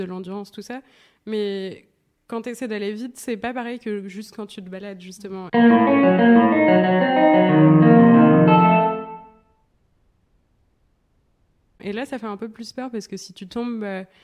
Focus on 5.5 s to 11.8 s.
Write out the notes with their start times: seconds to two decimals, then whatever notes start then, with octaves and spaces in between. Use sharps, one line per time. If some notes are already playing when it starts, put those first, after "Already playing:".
5.54 A#3
5.70 A2
5.87 C#4
6.03 F#3
6.19 A#3
6.36 A2
6.52 D#4
6.68 F#3
6.84 F#3
7.01 C4
7.16 D#4
7.34 F#3
7.49 D#3
7.65 F2
7.82 A#3
7.99 C3
8.14 D#3
8.31 F2
8.48 A4
8.64 A3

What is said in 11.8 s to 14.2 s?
Et là ça fait un peu plus peur parce que si tu tombes bah,